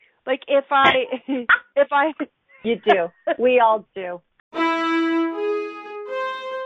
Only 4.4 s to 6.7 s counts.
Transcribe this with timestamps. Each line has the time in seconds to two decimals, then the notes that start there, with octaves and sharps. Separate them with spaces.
4.54 E4
5.34 G#4
6.09 C5